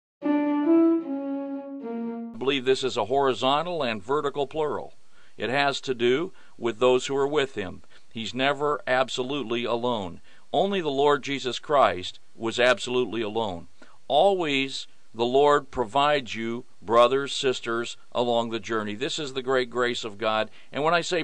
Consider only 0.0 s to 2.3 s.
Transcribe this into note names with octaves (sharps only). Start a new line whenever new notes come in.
D4
E4
C#4
A#3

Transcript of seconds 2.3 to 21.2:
believe this is a horizontal and vertical plural. It has to do with those who are with him. He's never absolutely alone. Only the Lord Jesus Christ was absolutely alone. Always the Lord provides you brothers, sisters along the journey. This is the great grace of God. And when I say